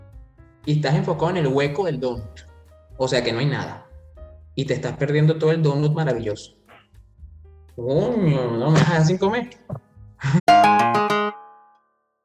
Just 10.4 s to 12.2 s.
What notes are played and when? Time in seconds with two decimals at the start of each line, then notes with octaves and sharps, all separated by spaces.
10.48 G#2 F5
10.64 G#3 G#5
10.79 A#2
10.94 G#3
11.10 G#3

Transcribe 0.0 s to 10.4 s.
y estás enfocado en el hueco del donut. O sea que no hay nada. Y te estás perdiendo todo el donut maravilloso. Coño, no me dejas sin comer.